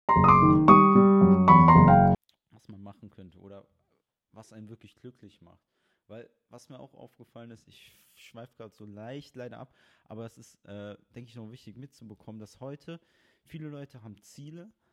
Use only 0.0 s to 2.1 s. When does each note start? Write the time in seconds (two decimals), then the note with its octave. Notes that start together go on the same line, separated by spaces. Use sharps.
0.09 A#5 C6
0.16 F#1
0.24 D#6
0.28 C6 D6
0.42 D#3
0.68 G3 C#6 D#6
0.95 G3
1.21 F#2
1.48 E2 B5 C#6
1.68 A#5 C6
1.75 F#1
1.88 F5 G5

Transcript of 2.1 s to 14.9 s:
was man machen könnte oder was einen wirklich glücklich macht. Weil, was mir auch aufgefallen ist, ich schweife gerade so leicht leider ab, aber es ist, äh, denke ich, noch wichtig mitzubekommen, dass heute viele Leute haben Ziele,